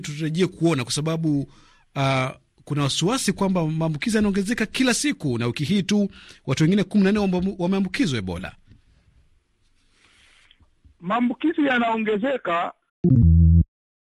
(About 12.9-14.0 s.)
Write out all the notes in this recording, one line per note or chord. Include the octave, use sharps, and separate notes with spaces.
F3
C3
A#2
E2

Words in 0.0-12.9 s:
tutarajie kuona, kwa sababu uh, kuna wasiwasi kwamba maambukizi yanaongezeka kila siku, na wiki hii tu watu wengine kumi na nne wameambukizwa Ebola. Maambukizi yanaongezeka